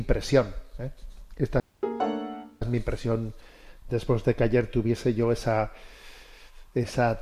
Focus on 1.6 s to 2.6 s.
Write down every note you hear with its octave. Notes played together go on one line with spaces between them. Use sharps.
A#3 G#4
A3 A#3 D4 A4 C#5 F#5